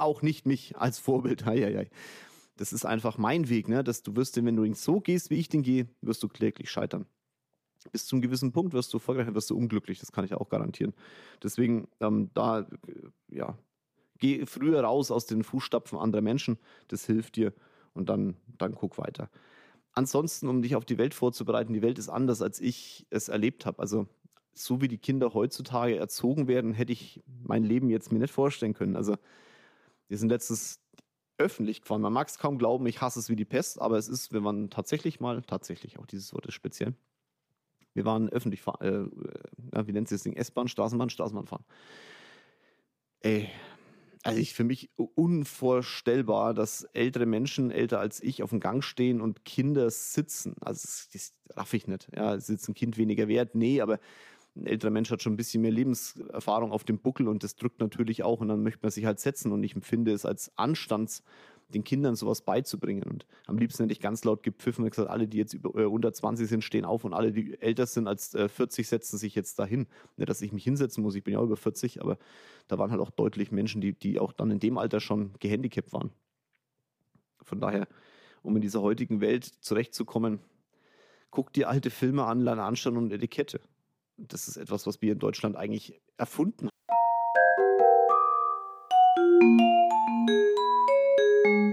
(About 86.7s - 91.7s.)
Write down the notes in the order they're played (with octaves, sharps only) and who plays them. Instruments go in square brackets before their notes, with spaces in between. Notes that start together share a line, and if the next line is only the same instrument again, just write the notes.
[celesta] F5 A#5
C5 D#5 F5 G6 G#6
G4 B4 F#5
A#4 B4 F5 G5
D6 D#6
[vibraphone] F#5
F4
A#3
F5
A5
A#3
G#4
B5
C#5
G#4
G#3